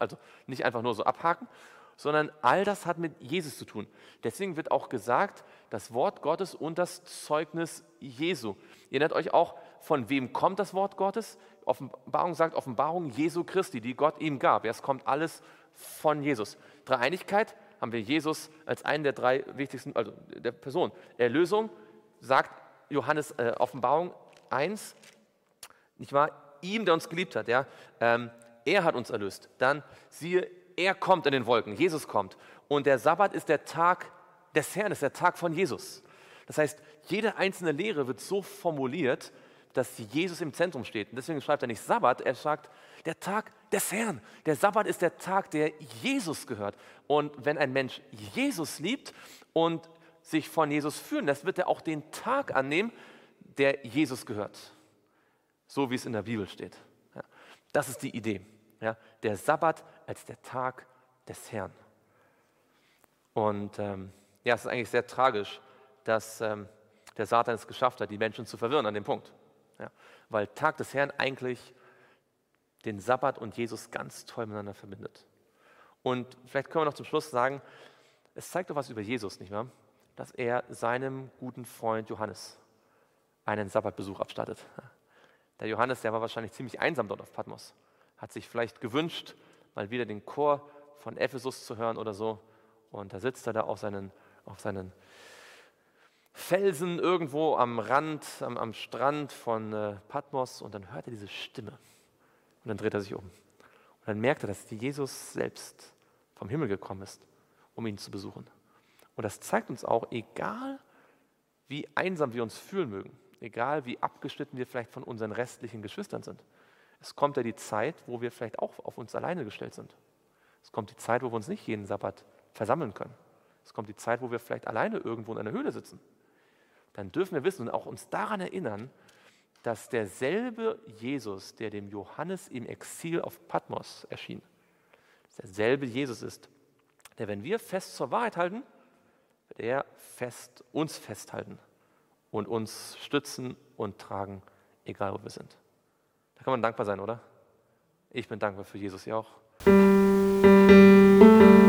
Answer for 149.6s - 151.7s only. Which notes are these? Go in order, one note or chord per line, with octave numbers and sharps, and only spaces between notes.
G3
G3
G3
A3
G3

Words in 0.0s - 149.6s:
Also nicht einfach nur so abhaken, sondern all das hat mit Jesus zu tun. Deswegen wird auch gesagt, das Wort Gottes und das Zeugnis Jesu. Ihr erinnert euch auch, von wem kommt das Wort Gottes? Offenbarung sagt Offenbarung Jesu Christi, die Gott ihm gab. Es kommt alles von Jesus. Dreieinigkeit haben wir Jesus als einen der drei wichtigsten, also der Person. Erlösung sagt Johannes äh, Offenbarung 1, nicht wahr? Ihm, der uns geliebt hat, ja, ähm, er hat uns erlöst. Dann siehe, er kommt in den Wolken, Jesus kommt. Und der Sabbat ist der Tag des Herrn, ist der Tag von Jesus. Das heißt, jede einzelne Lehre wird so formuliert, dass Jesus im Zentrum steht. Und deswegen schreibt er nicht Sabbat, er sagt der Tag des Herrn. Der Sabbat ist der Tag, der Jesus gehört. Und wenn ein Mensch Jesus liebt und sich von Jesus führen lässt, wird er auch den Tag annehmen, der Jesus gehört. So wie es in der Bibel steht. Ja, das ist die Idee. Ja, der Sabbat als der Tag des Herrn. Und ähm, ja, es ist eigentlich sehr tragisch, dass ähm, der Satan es geschafft hat, die Menschen zu verwirren an dem Punkt. Ja, weil Tag des Herrn eigentlich den Sabbat und Jesus ganz toll miteinander verbindet. Und vielleicht können wir noch zum Schluss sagen, es zeigt doch was über Jesus, nicht wahr? dass er seinem guten Freund Johannes einen Sabbatbesuch abstattet. Der Johannes, der war wahrscheinlich ziemlich einsam dort auf Patmos, hat sich vielleicht gewünscht, mal wieder den Chor von Ephesus zu hören oder so. Und da sitzt er da auf seinen, auf seinen Felsen irgendwo am Rand, am, am Strand von äh, Patmos und dann hört er diese Stimme. Und dann dreht er sich um. Und dann merkt er, dass Jesus selbst vom Himmel gekommen ist, um ihn zu besuchen. Und das zeigt uns auch, egal wie einsam wir uns fühlen mögen, egal wie abgeschnitten wir vielleicht von unseren restlichen Geschwistern sind, es kommt ja die Zeit, wo wir vielleicht auch auf uns alleine gestellt sind. Es kommt die Zeit, wo wir uns nicht jeden Sabbat versammeln können. Es kommt die Zeit, wo wir vielleicht alleine irgendwo in einer Höhle sitzen. Dann dürfen wir wissen und auch uns daran erinnern, dass derselbe Jesus, der dem Johannes im Exil auf Patmos erschien, derselbe Jesus ist, der, wenn wir fest zur Wahrheit halten, wird er fest uns festhalten und uns stützen und tragen, egal wo wir sind. Da kann man dankbar sein, oder? Ich bin dankbar für Jesus, ihr auch.